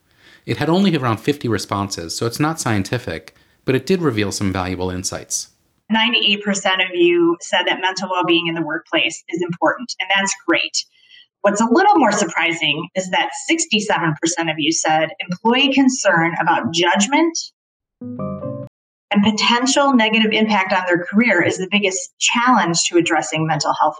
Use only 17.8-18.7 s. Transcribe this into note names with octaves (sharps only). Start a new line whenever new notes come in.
A2 B3
F#2 D3 G3 C5 D#5 D6
A2 C3 C#4 C5 D5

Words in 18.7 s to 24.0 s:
and potential negative impact on their career is the biggest challenge to addressing mental health